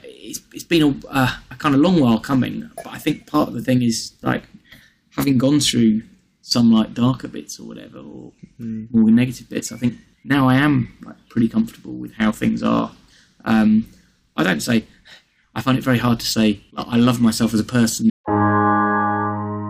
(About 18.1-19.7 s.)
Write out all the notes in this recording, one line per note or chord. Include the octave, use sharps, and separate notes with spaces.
G#2 D4 C5 G#5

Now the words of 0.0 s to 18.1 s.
it's, it's been a, uh, a kind of long while coming. But I think part of the thing is like having gone through some like darker bits or whatever, or more negative bits. I think now I am like pretty comfortable with how things are. Um, I don't say I find it very hard to say like, I love myself as a person